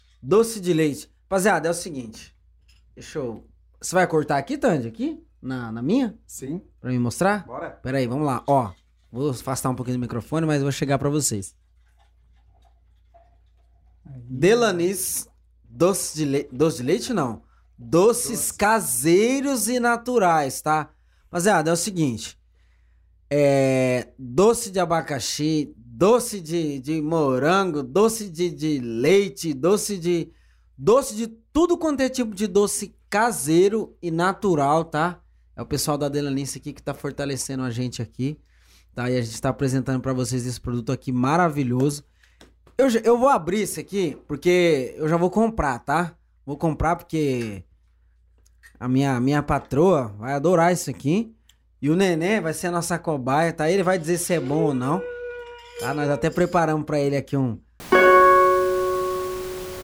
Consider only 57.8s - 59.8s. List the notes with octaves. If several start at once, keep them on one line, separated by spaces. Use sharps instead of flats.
F#4 C#5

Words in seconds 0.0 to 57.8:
doce de leite. Rapaziada, é o seguinte. Deixa eu. Você vai cortar aqui, Tandy? Aqui? Na, na minha? Sim, Pra me mostrar? bora. Pera aí, vamos lá. Ó, vou afastar um pouquinho do microfone, mas vou chegar pra vocês. Delanis, doce de leite. Doce de leite, não. Doces caseiros e naturais, tá? Rapaziada, é o seguinte. É. Doce de abacaxi, doce de, de morango, doce de, de leite, doce de. Doce de tudo quanto é tipo de doce caseiro e natural, tá? É o pessoal da Delanice aqui que tá fortalecendo a gente aqui. Tá? E a gente tá apresentando pra vocês esse produto aqui maravilhoso. Eu, eu vou abrir esse aqui porque eu já vou comprar, tá? Vou comprar porque a minha, minha patroa vai adorar isso aqui. E o neném vai ser a nossa cobaia, tá? Ele vai dizer se é bom ou não. Tá? Nós até preparamos pra ele aqui um.